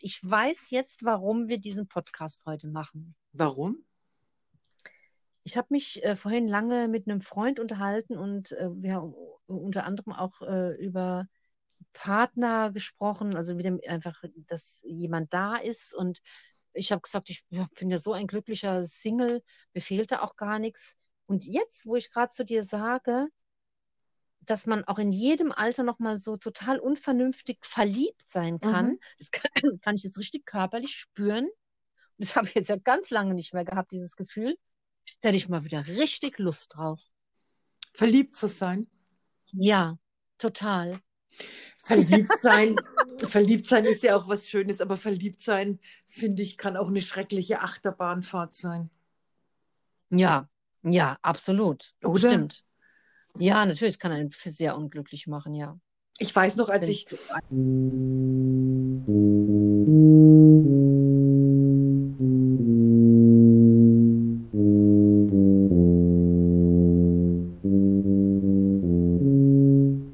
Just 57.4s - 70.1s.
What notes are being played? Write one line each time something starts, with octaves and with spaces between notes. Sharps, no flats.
C3
C3
G#2
G#2
D#3
C#3
C3
A#2
G#2
G2
F2
G2
G2
G2
F2
C#3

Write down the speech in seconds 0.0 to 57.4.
Ich weiß jetzt, warum wir diesen Podcast heute machen. Warum? Ich habe mich äh, vorhin lange mit einem Freund unterhalten und äh, wir haben unter anderem auch äh, über Partner gesprochen, also wieder einfach, dass jemand da ist. Und ich habe gesagt, ich bin ja so ein glücklicher Single, mir fehlt da auch gar nichts. Und jetzt, wo ich gerade zu dir sage, dass man auch in jedem Alter nochmal so total unvernünftig verliebt sein kann, Mhm. das kann, kann ich jetzt richtig körperlich spüren. Das habe ich jetzt ja ganz lange nicht mehr gehabt, dieses Gefühl. Da hätte ich mal wieder richtig Lust drauf. Verliebt zu sein? Ja, total. Verliebt sein, verliebt sein ist ja auch was Schönes, aber verliebt sein, finde ich, kann auch eine schreckliche Achterbahnfahrt sein. Ja, ja, absolut. Oder? Stimmt. Ja, natürlich, es kann einen sehr unglücklich machen, ja. Ich weiß noch, als ich,